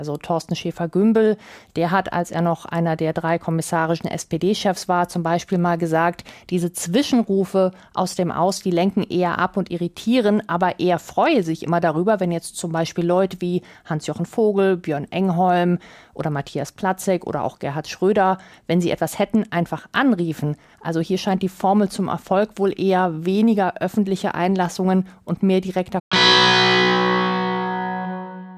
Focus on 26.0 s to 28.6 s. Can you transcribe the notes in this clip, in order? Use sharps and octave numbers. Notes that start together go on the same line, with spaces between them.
F#3 B4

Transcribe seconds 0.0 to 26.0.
Also Thorsten Schäfer-Gümbel, der hat, als er noch einer der drei kommissarischen SPD-Chefs war, zum Beispiel mal gesagt, diese Zwischenrufe aus dem Aus, die lenken eher ab und irritieren, aber er freue sich immer darüber, wenn jetzt zum Beispiel Leute wie Hans-Jochen Vogel, Björn Engholm oder Matthias Platzek oder auch Gerhard Schröder, wenn sie etwas hätten, einfach anriefen. Also hier scheint die Formel zum Erfolg wohl eher weniger öffentliche Einlassungen und mehr direkter